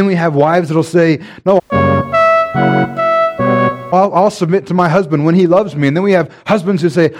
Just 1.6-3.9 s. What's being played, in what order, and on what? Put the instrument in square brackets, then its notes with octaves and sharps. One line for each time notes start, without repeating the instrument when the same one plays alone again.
[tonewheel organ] F#2 C#3 G3 A#3 [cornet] C#5
[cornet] E5
[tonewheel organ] C#3 F#3 A#3 E4 [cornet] F#5
[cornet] E5
[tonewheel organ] B2 G3 B3 [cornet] C#5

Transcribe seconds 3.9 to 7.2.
I'll, I'll, submit to my husband when he loves me." And then we have husbands who say,